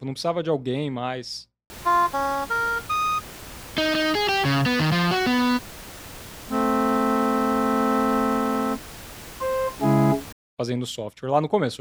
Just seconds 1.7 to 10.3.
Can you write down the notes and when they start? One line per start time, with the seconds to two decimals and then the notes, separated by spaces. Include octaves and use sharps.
1.85 F4
2.13 C#4
2.50 A#4
2.90 D#6
3.78 D#4
3.95 D#4
4.15 G#4
4.29 G4
4.45 C#3
4.66 B3
4.80 D#3
4.92 F3
5.11 F#4
5.26 B3
6.50 A3 C4
9.41 C5
9.82 C#3 G#3 E4 G#4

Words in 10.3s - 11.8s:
fazendo software lá no começo.